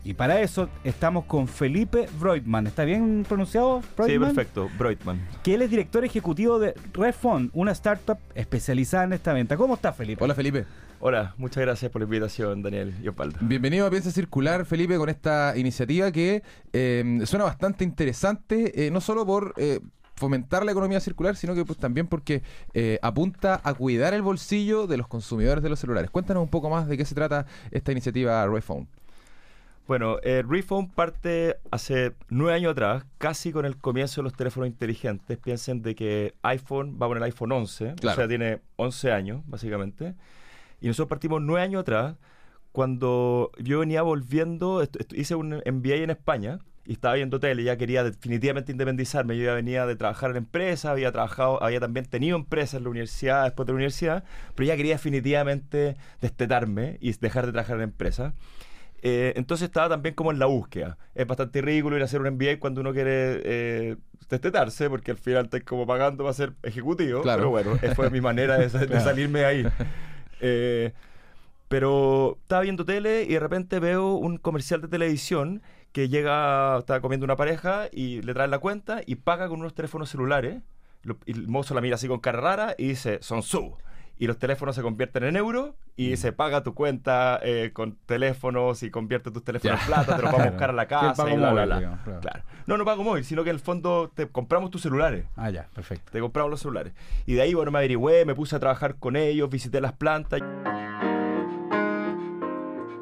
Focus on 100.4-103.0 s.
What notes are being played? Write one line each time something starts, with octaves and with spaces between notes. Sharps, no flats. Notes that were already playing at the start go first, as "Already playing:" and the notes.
Already playing: C#3 G3 C#4
G#2
G3 A#3 D#4
F3
G#3 D#4 G#4
F3
C4 D#4
A#2